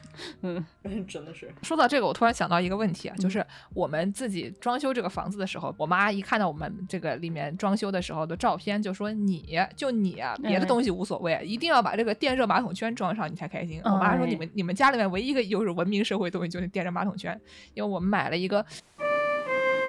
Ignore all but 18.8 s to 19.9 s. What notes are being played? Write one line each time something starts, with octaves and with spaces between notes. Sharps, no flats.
D5
C5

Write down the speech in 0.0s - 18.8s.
嗯，真的是。说到这个，我突然想到一个问题啊，就是我们自己装修这个房子的时候，我妈一看到我们这个里面装修的时候的照片，就说你就你啊，别的东西无所谓，一定要把这个电热马桶圈装上，你才开心。我妈说你们你们家里面唯一一个就是文明社会东西就是电热马桶圈，因为我们买了一个